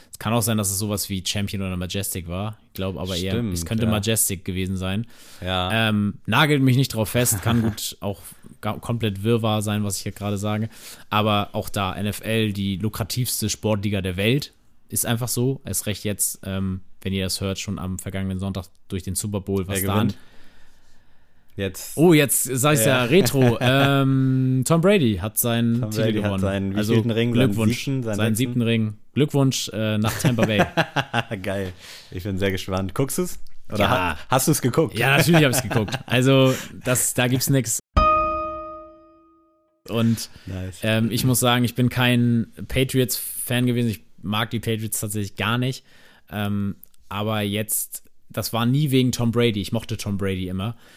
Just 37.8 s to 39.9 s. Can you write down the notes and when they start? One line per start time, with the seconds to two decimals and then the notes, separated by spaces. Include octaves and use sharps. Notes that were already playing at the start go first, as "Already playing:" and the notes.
37.97 E4 D#5 D#6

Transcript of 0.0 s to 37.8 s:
Es kann auch sein, dass es sowas wie Champion oder Majestic war. Ich glaube aber eher, Stimmt, es könnte ja. Majestic gewesen sein. Ja. Ähm, nagelt mich nicht drauf fest, kann gut auch komplett Wirrwarr sein, was ich hier gerade sage. Aber auch da, NFL, die lukrativste Sportliga der Welt, ist einfach so. Erst recht jetzt, ähm, wenn ihr das hört, schon am vergangenen Sonntag durch den Super Bowl, was da an. Jetzt. Oh, jetzt sag ich's ja, Ja. Retro. ähm, Tom Brady hat seinen Tom Titel Brady hat gewonnen. seinen also Ring? Seinen Glückwunsch. siebten? Seinen Seinen siebten Ring. Glückwunsch äh, nach Tampa Bay. Geil. Ich bin sehr gespannt. Guckst du's? Oder Ja. ha hast du es geguckt? Ja, natürlich habe ich es geguckt. Also, das, da gibt's nix.